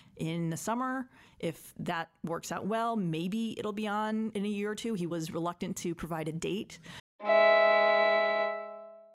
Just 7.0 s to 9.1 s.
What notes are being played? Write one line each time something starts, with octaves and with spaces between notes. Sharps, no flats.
G#3 E5